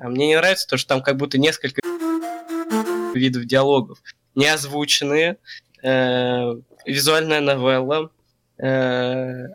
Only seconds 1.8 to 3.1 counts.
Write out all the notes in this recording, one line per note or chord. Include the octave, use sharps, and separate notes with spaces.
F4
E4
F5
E4
A3
F4